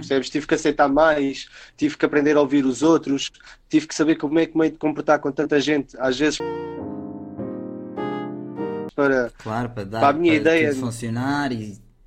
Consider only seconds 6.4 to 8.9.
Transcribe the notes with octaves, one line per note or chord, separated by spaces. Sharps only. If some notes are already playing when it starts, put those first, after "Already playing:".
Already playing: F2 D3 F3 A#4
G2 D3 G#3 C4 D#4
A#2 G3 C4 D#4
C3 F3 G#3 D4 G#4
G#2 D#3 G3 A#3 D#4 A#4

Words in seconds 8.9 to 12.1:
para, Claro, para dar Para a minha ideia- tudo funcionar e.